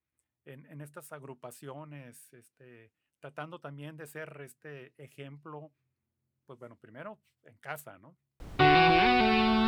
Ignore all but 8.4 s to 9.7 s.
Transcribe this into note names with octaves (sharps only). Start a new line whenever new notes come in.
D3 F#4
E3
E3
B3
A3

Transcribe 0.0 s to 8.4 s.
en, estas agrupaciones, este, tratando también de ser este ejemplo, pues bueno, primero en casa, ¿no?